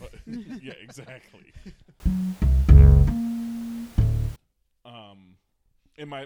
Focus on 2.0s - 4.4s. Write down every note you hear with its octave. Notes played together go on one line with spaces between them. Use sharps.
F#3
C2
F#1 C#2
A#3
D1 A2